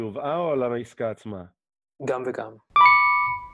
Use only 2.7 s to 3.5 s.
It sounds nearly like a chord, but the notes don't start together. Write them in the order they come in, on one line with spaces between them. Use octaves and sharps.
D6 B5 C#7